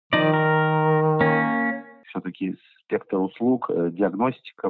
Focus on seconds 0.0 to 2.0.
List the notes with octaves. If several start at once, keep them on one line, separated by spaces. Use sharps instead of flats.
D#3 F3 D#4 D5
A#4
A#3 C#4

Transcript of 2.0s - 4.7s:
все-таки спектр услуг, диагностика,